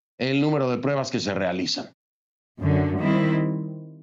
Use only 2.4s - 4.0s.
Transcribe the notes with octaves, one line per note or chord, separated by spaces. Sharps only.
F#2 D3 F#3
D#3 G3 C4 E4